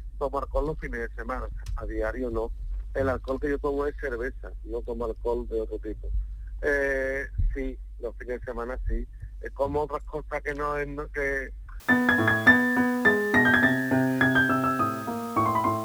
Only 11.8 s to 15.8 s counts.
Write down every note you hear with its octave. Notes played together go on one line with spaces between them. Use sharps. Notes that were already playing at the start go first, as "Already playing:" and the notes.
B3 A6
G#6
A2
G#6
B3 A6
B3
G#3 A6
B2 A#6
G6
G#6
C3 A6
C3
C3 G#6
G6
C3 E6
E6
A2 D#6
A#3
A2 C#6
C6
B5
A2 C6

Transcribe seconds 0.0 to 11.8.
tomo alcohol los fines de semana, a diario no. El alcohol que yo tomo es cerveza, no tomo alcohol de otro tipo. Eh, sí, los fines de semana sí como otras cosas que no es que,